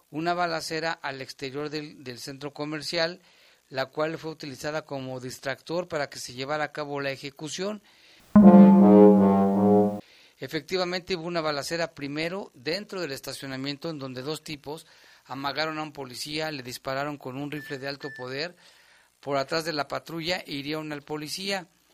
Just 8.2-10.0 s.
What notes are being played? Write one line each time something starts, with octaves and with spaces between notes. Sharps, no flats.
G#3
D3 F3 G3
G#2
G2
G#2